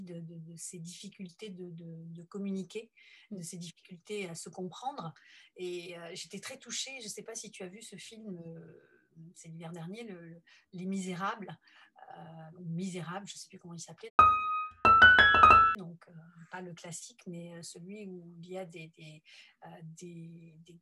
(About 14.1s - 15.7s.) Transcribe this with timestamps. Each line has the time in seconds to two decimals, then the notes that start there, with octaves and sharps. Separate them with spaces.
14.19 D#6
14.85 E6
15.02 F#6
15.19 G#6
15.34 E6
15.43 D#6
15.50 E6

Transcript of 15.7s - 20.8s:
donc euh, pas le classique, mais celui où il y a des, des, des,